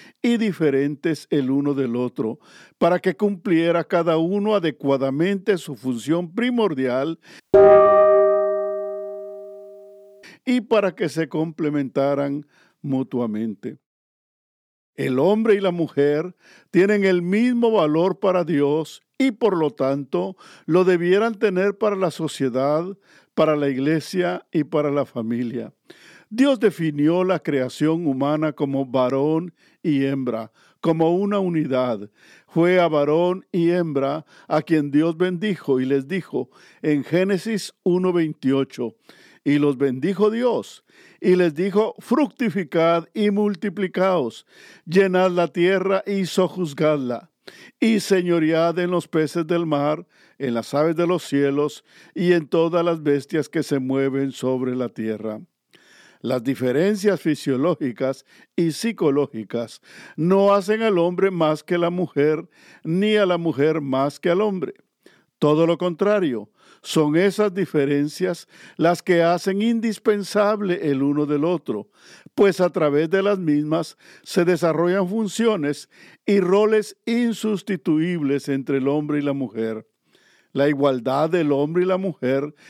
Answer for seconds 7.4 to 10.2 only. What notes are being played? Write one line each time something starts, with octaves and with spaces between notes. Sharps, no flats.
G4 D#5